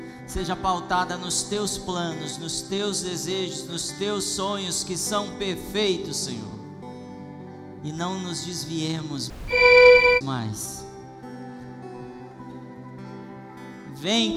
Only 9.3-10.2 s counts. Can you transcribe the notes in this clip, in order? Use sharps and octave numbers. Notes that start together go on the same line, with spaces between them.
B4 D7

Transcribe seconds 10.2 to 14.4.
mais. Vem